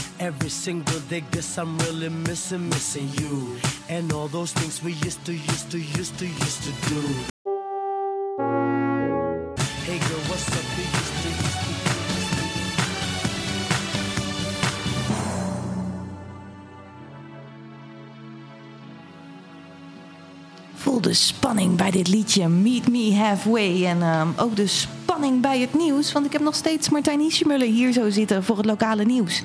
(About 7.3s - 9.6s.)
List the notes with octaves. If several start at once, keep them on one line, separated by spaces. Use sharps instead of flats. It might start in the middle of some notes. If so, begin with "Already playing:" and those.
G4
A#2 C#4
E2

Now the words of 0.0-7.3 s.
Every single day, guess I'm really missing, missing you. And all those things we used to, used to, used to, used to do.